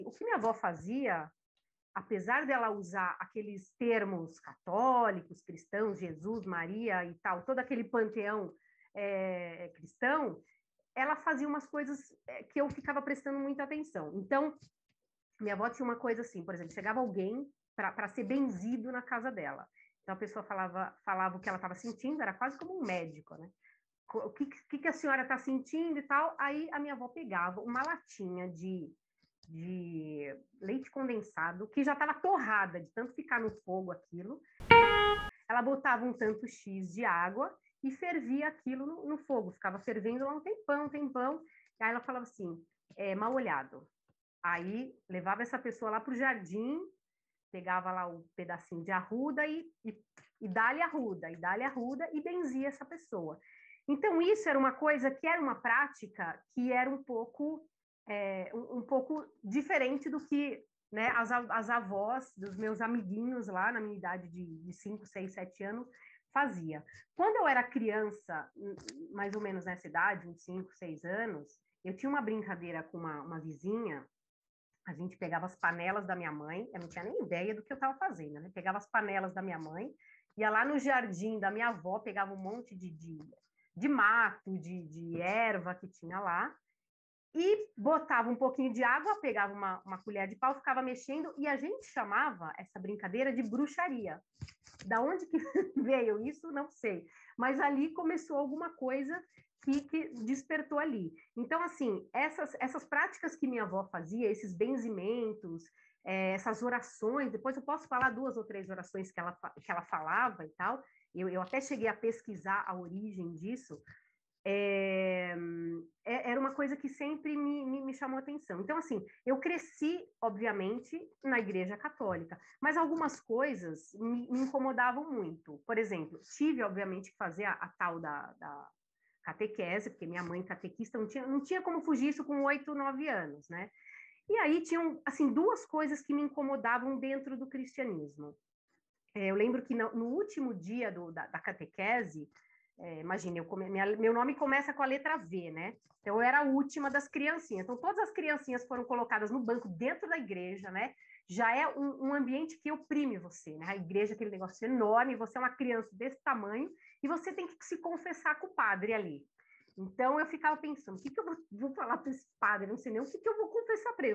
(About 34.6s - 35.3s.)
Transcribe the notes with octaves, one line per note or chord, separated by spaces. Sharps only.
A#4
G#4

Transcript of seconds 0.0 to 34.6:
O que minha avó fazia apesar dela usar aqueles termos católicos, cristãos, Jesus, Maria e tal, todo aquele panteão é, cristão, ela fazia umas coisas é, que eu ficava prestando muita atenção. Então, minha avó tinha uma coisa assim, por exemplo, chegava alguém para ser benzido na casa dela. Então a pessoa falava, falava o que ela estava sentindo, era quase como um médico, né? O que, que, que a senhora está sentindo e tal. Aí a minha avó pegava uma latinha de de leite condensado, que já estava torrada de tanto ficar no fogo aquilo.